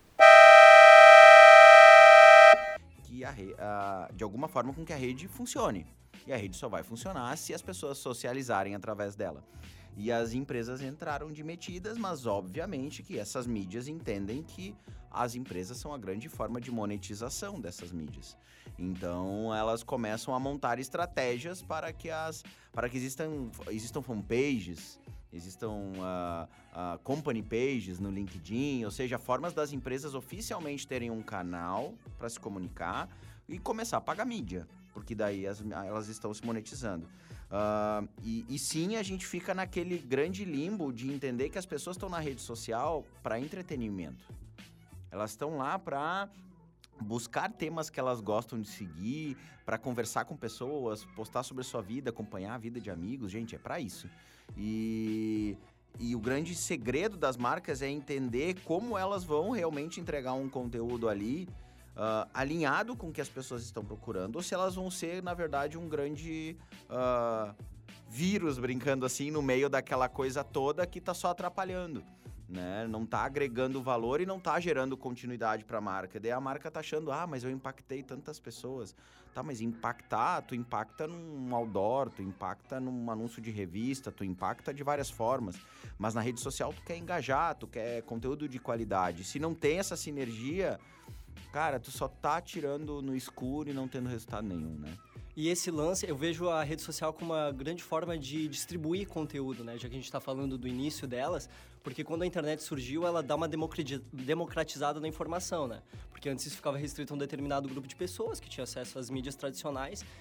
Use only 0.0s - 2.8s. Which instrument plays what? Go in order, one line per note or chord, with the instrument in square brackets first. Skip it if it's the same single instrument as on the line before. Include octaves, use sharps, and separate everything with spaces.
[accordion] D#5 E5 G5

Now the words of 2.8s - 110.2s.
que a, a- de alguma forma com que a rede funcione. E a rede só vai funcionar se as pessoas socializarem através dela. E as empresas entraram de metidas, mas obviamente que essas mídias entendem que as empresas são a grande forma de monetização dessas mídias. Então elas começam a montar estratégias para que as para que existam existam fanpages, existam ah, ah, company pages no LinkedIn, ou seja, formas das empresas oficialmente terem um canal para se comunicar e começar a pagar mídia, porque daí as- elas estão se monetizando. Ah, e, e sim, a gente fica naquele grande limbo de entender que as pessoas estão na rede social para entretenimento. Elas estão lá para buscar temas que elas gostam de seguir, para conversar com pessoas, postar sobre a sua vida, acompanhar a vida de amigos. Gente, é para isso. E, e o grande segredo das marcas é entender como elas vão realmente entregar um conteúdo ali ah, alinhado com o que as pessoas estão procurando, ou se elas vão ser, na verdade, um grande ah, vírus, brincando assim, no meio daquela coisa toda que tá só atrapalhando. Né? Não tá agregando valor e não tá gerando continuidade para a marca. Daí a marca tá achando, ah, mas eu impactei tantas pessoas. Tá, mas impactar, tu impacta num outdoor, tu impacta num anúncio de revista, tu impacta de várias formas. Mas na rede social tu quer engajar, tu quer conteúdo de qualidade. Se não tem essa sinergia, cara, tu só tá tirando no escuro e não tendo resultado nenhum, né? E esse lance, eu vejo a rede social como uma grande forma de distribuir conteúdo, né? Já que a gente está falando do início delas, porque quando a internet surgiu, ela dá uma democrati- democratizada na informação, né? Porque antes isso ficava restrito a um determinado grupo de pessoas que tinha acesso às mídias tradicionais.